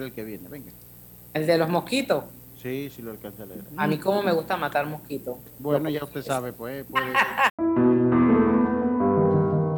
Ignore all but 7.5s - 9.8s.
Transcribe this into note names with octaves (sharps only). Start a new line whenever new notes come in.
E4
B2
B2
E2
A3
B3
B3
B3
G2
D#3
D#3
D#3